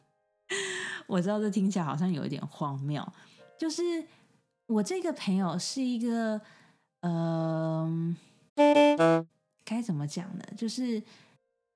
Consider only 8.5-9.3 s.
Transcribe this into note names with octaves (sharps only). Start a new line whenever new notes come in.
D4
D4
E3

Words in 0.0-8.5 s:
我知道这听起来好像有一点荒谬，就是我这个朋友是一个，嗯，